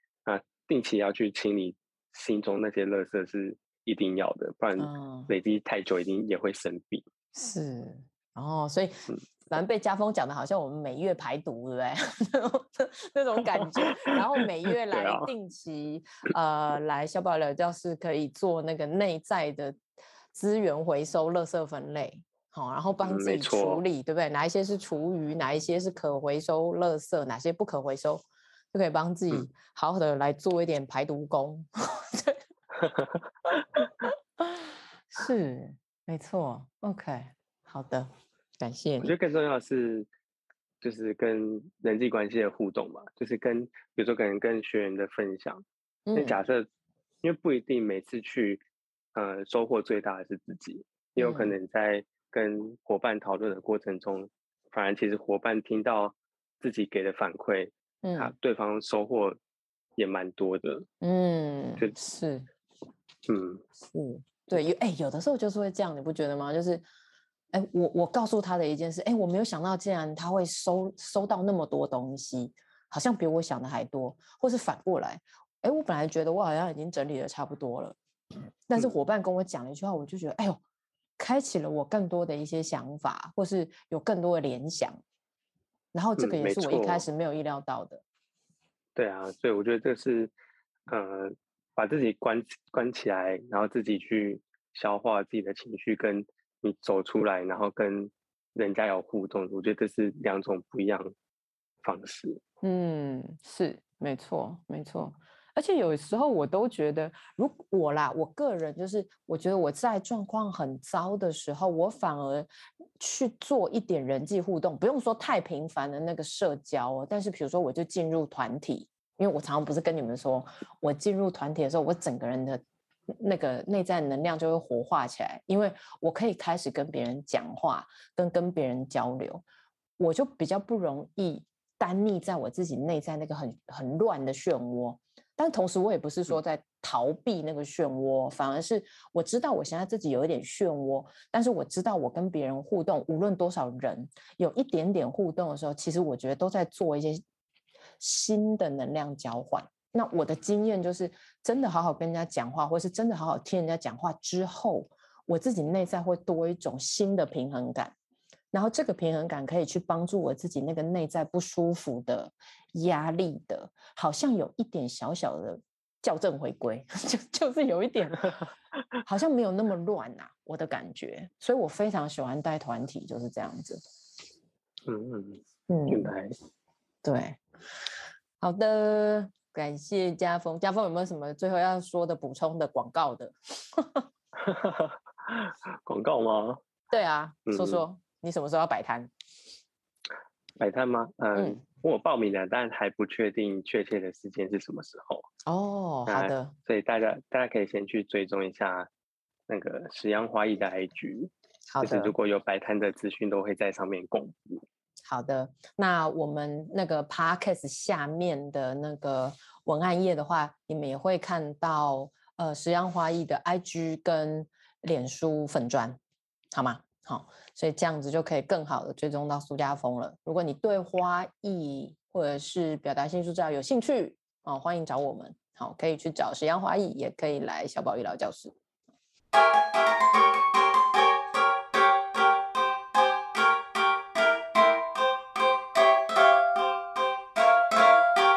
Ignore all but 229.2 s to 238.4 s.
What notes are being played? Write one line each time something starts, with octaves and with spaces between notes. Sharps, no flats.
E4 G4 A#4 C#5 G#5
G#5
E4 G4 A#4 C#5 G#5
A#5
C6
G4 A#4 C#5 C#6
C#6
G4 A#4 C#5 C6
C6
G4 A#4 C#5 G#5
G4 A#4 C#5
G4 A#4 C#5 G5
G4 A#4 C#5
G4 C5
G4 C5 G#5
G4 A#4 C#5
G4 A#4 C#5
E4 G4 A#4
E4 G4 A#4 C6
G4 C5
G4 C5
E4 G4 C#5
E5
E4 G4 C#5 F5
G4 C5
G4 C5
E4 A#4 C#5 F5
E5
E4 A#4 C#5 F5
G4 A#4 C#5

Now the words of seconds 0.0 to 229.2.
那、嗯、定期要去清理心中那些垃圾是一定要的，不然累积太久一定也会生病。是，哦，所以反正被家风讲的好像我们每月排毒，对不对？那种感觉，然后每月 来定期、啊、呃来小宝聊教室可以做那个内在的资源回收、垃圾分类。好，然后帮自己处理，嗯、对不对？哪一些是厨余，哪一些是可回收垃圾，哪些不可回收，就可以帮自己好好的来做一点排毒工。嗯、是，没错。OK，好的，感谢。我觉得更重要的是，就是跟人际关系的互动吧，就是跟比如说可能跟学员的分享。那、嗯、假设，因为不一定每次去，呃，收获最大的是自己，也有可能在。跟伙伴讨论的过程中，反而其实伙伴听到自己给的反馈，嗯，他对方收获也蛮多的，嗯，就是，嗯，是，对，有，哎，有的时候就是会这样，你不觉得吗？就是，哎，我我告诉他的一件事，哎，我没有想到，竟然他会收收到那么多东西，好像比我想的还多，或是反过来，哎，我本来觉得我好像已经整理的差不多了，但是伙伴跟我讲了一句话，我就觉得，哎呦。开启了我更多的一些想法，或是有更多的联想，然后这个也是我一开始没有意料到的。嗯、对啊，所以我觉得这是呃，把自己关关起来，然后自己去消化自己的情绪，跟你走出来，然后跟人家有互动，我觉得这是两种不一样方式。嗯，是没错，没错。而且有时候我都觉得，如果啦，我个人就是，我觉得我在状况很糟的时候，我反而去做一点人际互动，不用说太频繁的那个社交哦。但是比如说，我就进入团体，因为我常常不是跟你们说，我进入团体的时候，我整个人的那个内在能量就会活化起来，因为我可以开始跟别人讲话，跟跟别人交流，我就比较不容易单溺在我自己内在那个很很乱的漩涡。但同时，我也不是说在逃避那个漩涡，反而是我知道我现在自己有一点漩涡，但是我知道我跟别人互动，无论多少人有一点点互动的时候，其实我觉得都在做一些新的能量交换。那我的经验就是，真的好好跟人家讲话，或是真的好好听人家讲话之后，我自己内在会多一种新的平衡感。然后这个平衡感可以去帮助我自己那个内在不舒服的压力的，好像有一点小小的校正回归， 就就是有一点，好像没有那么乱呐、啊，我的感觉。所以我非常喜欢带团体，就是这样子。嗯嗯嗯，明白。对，好的，感谢家峰。家峰有没有什么最后要说的补充的广告的？广告吗？对啊，说说。嗯你什么时候要摆摊？摆摊吗？嗯，嗯我报名了，但还不确定确切的时间是什么时候。哦，好的。所以大家大家可以先去追踪一下 那个石杨花艺的 IG。就是如果有摆摊的资讯，都会在上面公布。好的。那我们那个 Podcast 下面的那个 文案页的话，你们也会看到呃石杨花艺的 IG 跟 脸书粉砖，好吗？好，所以这样子就可以更好的追踪到苏家峰了。如果你对花艺或者是表达性素质有兴趣，哦，欢迎找我们。好，可以去找石杨花艺，也可以来小宝医疗教室。